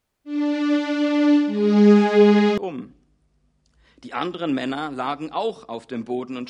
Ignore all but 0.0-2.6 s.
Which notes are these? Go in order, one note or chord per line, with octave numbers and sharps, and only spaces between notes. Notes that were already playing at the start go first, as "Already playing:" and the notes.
D4
G#3 G#4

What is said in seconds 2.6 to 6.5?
um. Die anderen Männer lagen auch auf dem Boden und